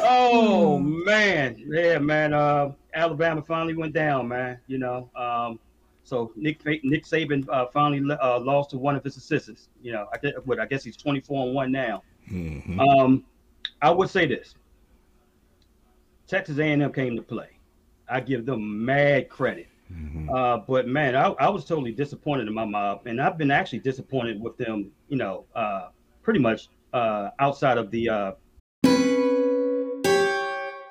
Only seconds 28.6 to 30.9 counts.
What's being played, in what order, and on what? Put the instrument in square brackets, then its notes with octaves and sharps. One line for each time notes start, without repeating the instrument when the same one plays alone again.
[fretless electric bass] C4 [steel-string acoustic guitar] C#4 B4
[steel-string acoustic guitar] G4 C#5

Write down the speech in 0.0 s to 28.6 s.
Oh man, yeah, man. Uh, Alabama finally went down, man. You know, um, so Nick Nick Saban uh, finally uh, lost to one of his assistants. You know, I guess, what I guess he's 24 and one now. Mhm. Um, I would say this: Texas A&M came to play. I give them mad credit. Mhm. Uh, but man, I, I was totally disappointed in my mob, and I've been actually disappointed with them. You know, uh, pretty much uh, outside of the uh,